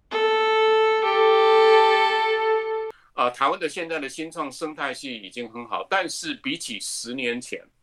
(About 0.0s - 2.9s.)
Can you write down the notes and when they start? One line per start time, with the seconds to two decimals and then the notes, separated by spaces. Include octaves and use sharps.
0.11 A4
1.04 G4 A4